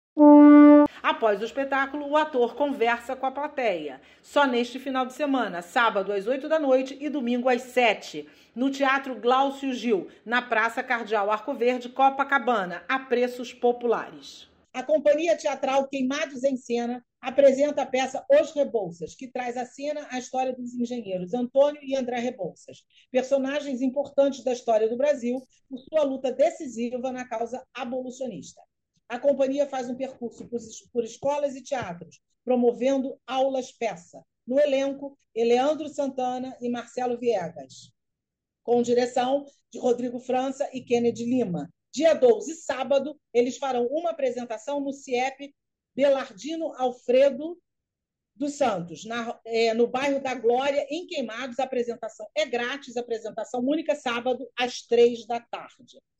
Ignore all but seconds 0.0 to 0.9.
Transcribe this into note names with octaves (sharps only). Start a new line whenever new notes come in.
D4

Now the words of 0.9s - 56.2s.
Após o espetáculo, o ator conversa com a plateia. Só neste final de semana, sábado às 8 da noite e domingo às 7, no Teatro Glaucio Gil, na Praça Cardeal Arco Verde, Copacabana, a preços populares. A Companhia Teatral Queimados em Cena apresenta a peça Os Rebouças, que traz à cena a história dos engenheiros Antônio e André Rebouças, personagens importantes da história do Brasil por sua luta decisiva na causa abolicionista. A companhia faz um percurso por escolas e teatros, promovendo aulas-peça. No elenco, Eleandro Santana e Marcelo Viegas, com direção de Rodrigo França e Kennedy Lima, Dia 12, sábado, eles farão uma apresentação no CIEP Belardino Alfredo dos Santos, na, é, no bairro da Glória, em Queimados. A apresentação é grátis, apresentação única, sábado, às três da tarde.